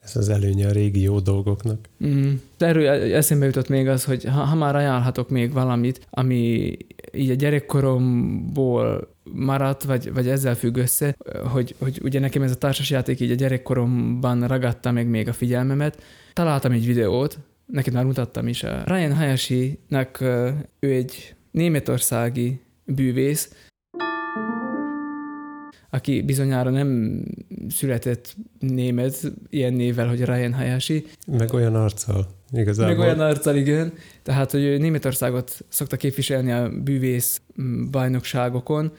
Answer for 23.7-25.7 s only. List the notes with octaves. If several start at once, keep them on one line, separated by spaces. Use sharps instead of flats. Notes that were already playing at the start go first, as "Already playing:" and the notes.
F4
E4 A5 D6 F6 A6
A3
A#3
C4
D4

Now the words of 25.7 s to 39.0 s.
aki bizonyára nem született német ilyen névvel, hogy Ryan Hayashi, Meg olyan arccal. Igazából. meg olyan arccal, igen. Tehát, hogy Németországot szokta képviselni a bűvész bajnokságokon.